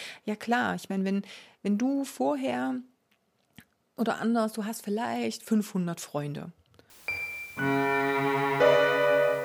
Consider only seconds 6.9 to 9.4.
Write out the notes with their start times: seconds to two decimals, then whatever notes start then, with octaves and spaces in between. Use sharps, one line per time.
7.08 D7
7.59 C#3 F#6
8.60 B4 D5 D#5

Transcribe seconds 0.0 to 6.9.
Ja klar, ich meine, wenn, wenn du vorher oder anders, du hast vielleicht 500 Freunde